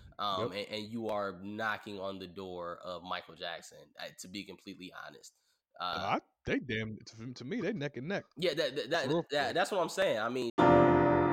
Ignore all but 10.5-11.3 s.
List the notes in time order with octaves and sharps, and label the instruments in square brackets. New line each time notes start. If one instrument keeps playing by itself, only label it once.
[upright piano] F1 E2 C3 [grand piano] D4 F4